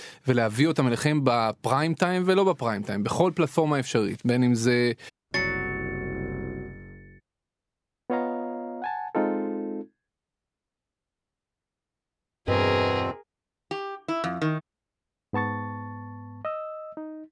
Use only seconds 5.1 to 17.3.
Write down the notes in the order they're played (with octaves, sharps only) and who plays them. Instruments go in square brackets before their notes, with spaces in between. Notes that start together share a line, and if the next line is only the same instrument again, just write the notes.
[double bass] F#1 [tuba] C2 [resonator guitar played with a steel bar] F#3 [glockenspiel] A6 C#7
[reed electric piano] B3 F4 C#5 D#5 F5 A#5
F#5 G#5 A5
G#3 C4 D#4 F4 A4
[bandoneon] E2 B2 C4 [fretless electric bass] G2 [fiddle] G#4 A#4 [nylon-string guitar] B4 D#5
[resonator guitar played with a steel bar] G4
E4
F2
D#3
[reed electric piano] G#2 B3 A5 C#6 A6
D#5 E6
D#4